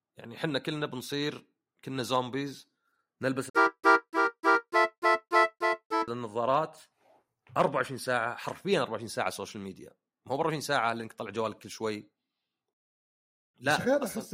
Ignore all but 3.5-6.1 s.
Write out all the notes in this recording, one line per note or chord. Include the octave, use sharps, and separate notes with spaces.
E4 G4 A#4
E4 G4 A#4
E4 G4 A#4
E4 G4 A#4
F4 A4 E5
F4 A4 E5
F4 A4 E5
F4 A4 E5
E4 A4